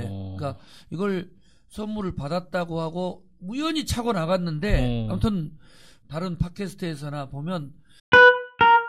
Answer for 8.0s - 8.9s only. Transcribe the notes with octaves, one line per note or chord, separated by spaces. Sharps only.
B4
A#4